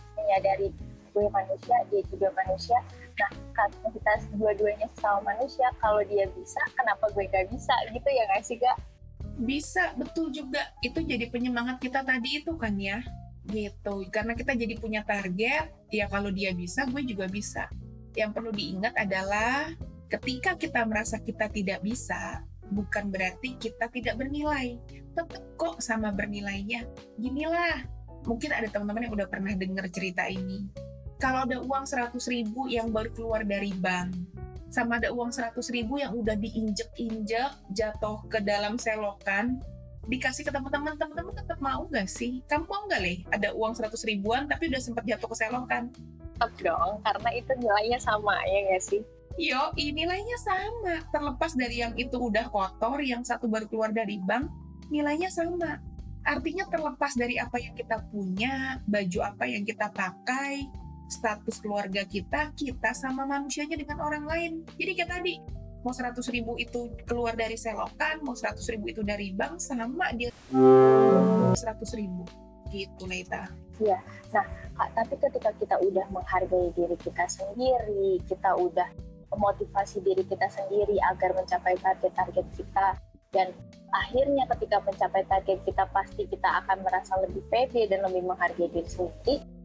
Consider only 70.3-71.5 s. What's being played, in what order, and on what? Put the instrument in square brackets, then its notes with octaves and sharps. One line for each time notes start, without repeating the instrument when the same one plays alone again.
[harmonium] C3 [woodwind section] C4
[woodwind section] A3
F#3
B2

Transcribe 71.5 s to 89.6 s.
100 ribu. Gitu, Leita. Iya, nah tapi ketika kita udah menghargai diri kita sendiri, kita udah memotivasi diri kita sendiri agar mencapai target-target kita dan akhirnya ketika mencapai target kita pasti kita akan merasa lebih pede dan lebih menghargai diri sendiri